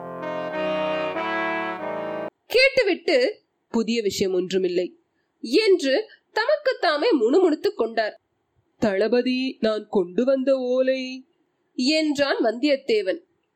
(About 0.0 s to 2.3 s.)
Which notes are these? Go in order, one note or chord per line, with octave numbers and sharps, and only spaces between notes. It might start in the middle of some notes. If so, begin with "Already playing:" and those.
Already playing: F2 C3 F3
D#4
F#2 D#3 F#3 D#4
A2 F#3 E4
A2 E3 G3 D#4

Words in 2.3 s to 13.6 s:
கேட்டுவிட்டு புதிய விஷயம் ஒன்றுமில்லை என்று தமக்கு தாமே முணுமுணுத்துக் கொண்டார். தளபதி நான் கொண்டு வந்த ஓலை என்றான் வந்தியத்தேவன்.